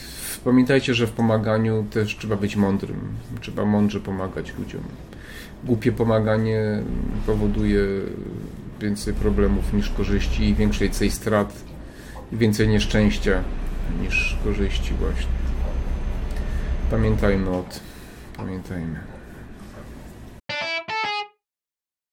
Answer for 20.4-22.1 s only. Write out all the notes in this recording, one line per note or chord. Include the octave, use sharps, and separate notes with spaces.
D4
E4
A4
G#4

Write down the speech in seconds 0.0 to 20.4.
pamiętajcie, że w pomaganiu też trzeba być mądrym. Trzeba mądrze pomagać ludziom. Głupie pomaganie powoduje więcej problemów niż korzyści i większej strat i więcej nieszczęścia niż korzyści właśnie. Pamiętajmy o tym. Pamiętajmy.